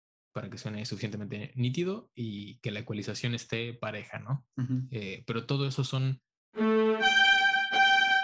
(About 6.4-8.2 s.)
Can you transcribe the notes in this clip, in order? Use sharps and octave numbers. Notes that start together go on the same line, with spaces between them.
A3
G5
G5